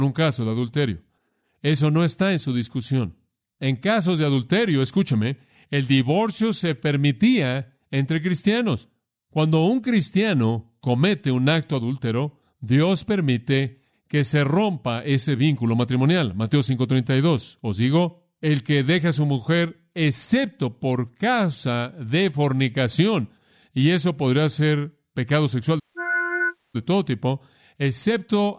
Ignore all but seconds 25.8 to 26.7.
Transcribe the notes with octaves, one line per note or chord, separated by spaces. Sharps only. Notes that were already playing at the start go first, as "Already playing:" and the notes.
F4 F#6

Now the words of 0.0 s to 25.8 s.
un caso de adulterio. Eso no está en su discusión. En casos de adulterio, escúcheme, el divorcio se permitía entre cristianos. Cuando un cristiano comete un acto adúltero, Dios permite que se rompa ese vínculo matrimonial. Mateo 5:32. Os digo, el que deja a su mujer excepto por causa de fornicación, y eso podría ser pecado sexual